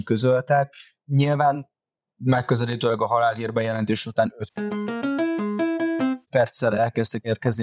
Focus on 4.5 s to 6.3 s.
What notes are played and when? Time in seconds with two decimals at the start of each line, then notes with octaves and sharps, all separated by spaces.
4.57 G#3
4.72 G#3
4.88 A#3
5.03 C#4
5.19 E4
5.39 G#3
5.59 E4
5.80 E4
6.00 C4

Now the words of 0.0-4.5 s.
közöltek. Nyilván megközelítőleg a halálhír bejelentés után 5